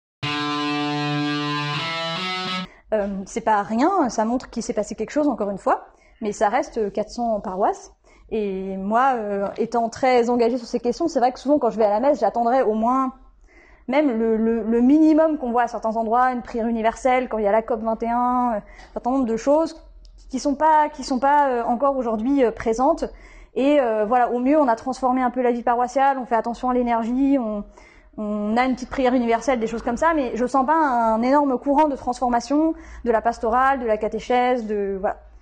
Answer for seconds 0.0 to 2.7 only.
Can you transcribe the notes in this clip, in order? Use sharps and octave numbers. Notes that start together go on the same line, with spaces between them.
D3
D#3
E3
F#3
F#3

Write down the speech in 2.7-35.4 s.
Euh, c'est pas rien, ça montre qu'il s'est passé quelque chose encore une fois, mais ça reste euh, 400 paroisses. Et moi, euh, étant très engagée sur ces questions, c'est vrai que souvent quand je vais à la messe, j'attendrai au moins même le, le, le minimum qu'on voit à certains endroits, une prière universelle, quand il y a la COP 21, euh, un certain nombre de choses qui sont pas qui sont pas euh, encore aujourd'hui euh, présentes. Et euh, voilà, au mieux, on a transformé un peu la vie paroissiale, on fait attention à l'énergie, on, on a une petite prière universelle, des choses comme ça, mais je sens pas un énorme courant de transformation de la pastorale, de la catéchèse, de voilà.